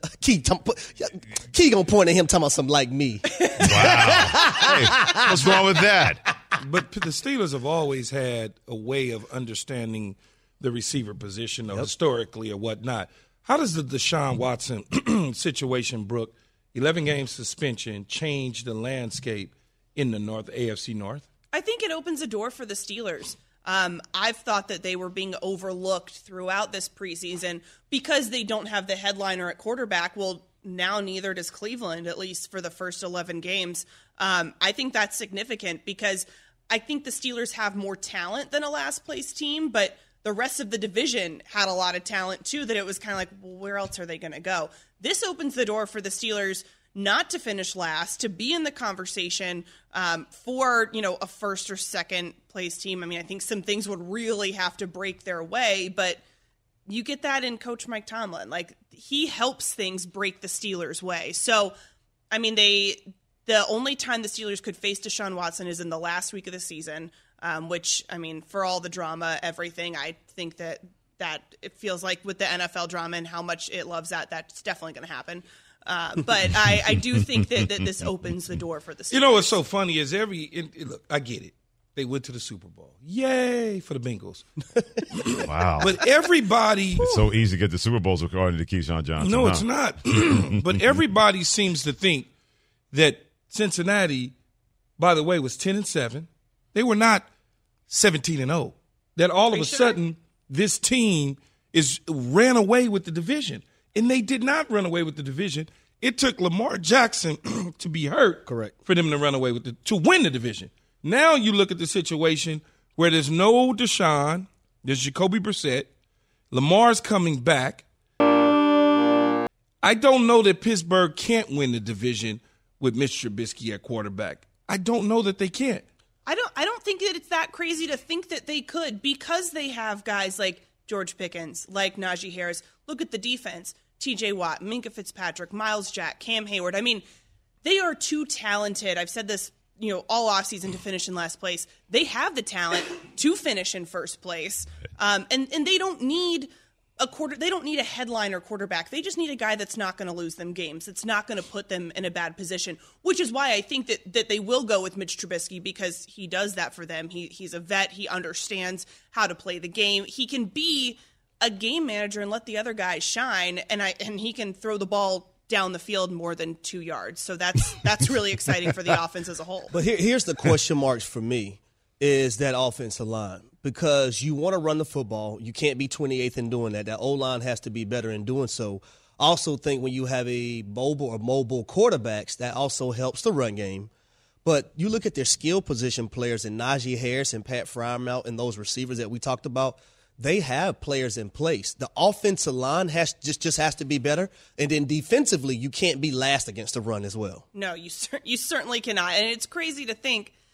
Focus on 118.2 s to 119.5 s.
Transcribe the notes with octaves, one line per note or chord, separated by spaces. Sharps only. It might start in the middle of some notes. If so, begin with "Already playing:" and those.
Already playing: A#2 G3 D4
G3
A#2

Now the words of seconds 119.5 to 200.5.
I don't know that Pittsburgh can't win the division with Mitch Trubisky at quarterback. I don't know that they can't. I don't I don't think that it's that crazy to think that they could because they have guys like George Pickens, like Najee Harris. Look at the defense. TJ Watt, Minkah Fitzpatrick, Myles Jack, Cam Heyward. I mean, they are too talented. I've said this, you know, all offseason to finish in last place. They have the talent to finish in first place. Um, and, and they don't need a quarter they don't need a headliner quarterback. They just need a guy that's not going to lose them games. It's not going to put them in a bad position, which is why I think that that they will go with Mitch Trubisky because he does that for them. He he's a vet, he understands how to play the game. He can be a game manager and let the other guys shine and I and he can throw the ball down the field more than 2 yards. So that's that's really exciting for the offense as a whole. But here, here's the question marks for me is that offensive line because you want to run the football. You can't be 28th in doing that. That O line has to be better in doing so. I also think when you have a mobile or mobile quarterbacks, that also helps the run game. But you look at their skill position players and Najee Harris and Pat Freiermuth and those receivers that we talked about. They have players in place. The offensive line has just just has to be better, and then defensively, you can't be last against the run as well. No, you cer- you certainly cannot. And it's crazy to think